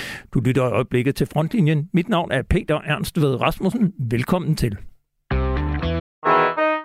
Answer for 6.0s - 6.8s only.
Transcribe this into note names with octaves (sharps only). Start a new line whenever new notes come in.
E2 B2 D#3 E3
D#4